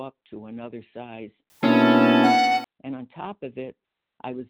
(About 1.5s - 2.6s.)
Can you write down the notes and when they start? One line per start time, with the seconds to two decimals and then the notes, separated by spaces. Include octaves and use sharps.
1.64 B2 A#3 C#4 D4 E4 A5
2.23 F#5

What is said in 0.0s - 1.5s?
up to another size.